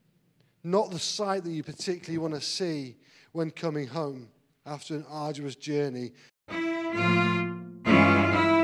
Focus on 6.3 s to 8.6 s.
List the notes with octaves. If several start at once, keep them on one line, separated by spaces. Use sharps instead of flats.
E4
A2 F3 A#3 F4
G2 E3 G#3 C#4 E4 F4
E4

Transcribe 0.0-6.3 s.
Not the sight that you particularly want to see when coming home after an arduous journey